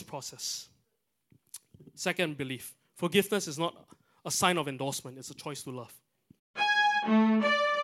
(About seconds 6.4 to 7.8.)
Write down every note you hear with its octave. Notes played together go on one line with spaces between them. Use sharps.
G#5
A3
D5